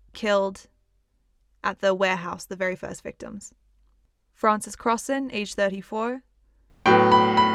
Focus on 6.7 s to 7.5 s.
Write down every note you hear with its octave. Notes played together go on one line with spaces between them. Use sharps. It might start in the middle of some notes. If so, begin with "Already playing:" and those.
A2 F#3 B3 G5
B5
B5